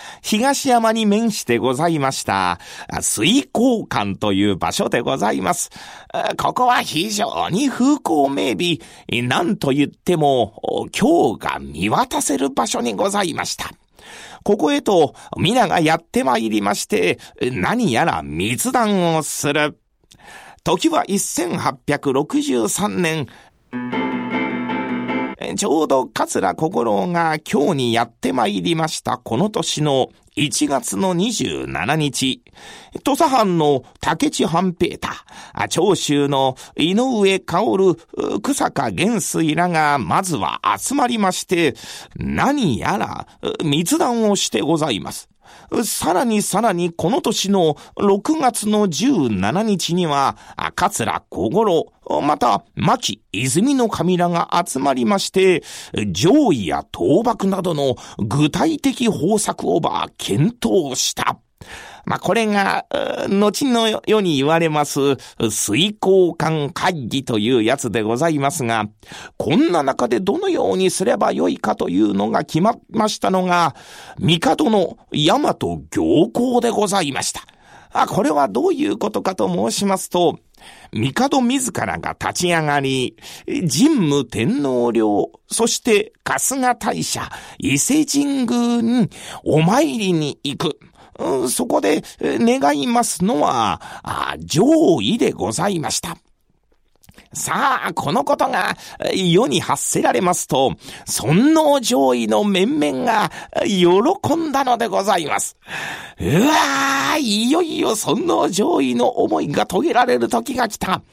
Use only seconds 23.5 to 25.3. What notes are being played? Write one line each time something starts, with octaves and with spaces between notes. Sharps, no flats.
B2
G3 C4 E4 A4
B2
G3 C4 E4 A4
B2
G3 C4 E4 A4
B2
G3 C4 E4 A4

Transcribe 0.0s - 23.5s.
東山に面してございました、水交館という場所でございます。ここは非常に風光明媚、なんと言っても、今日が見渡せる場所にございました。ここへと皆がやって参りまして、何やら密談をする。時は1863年、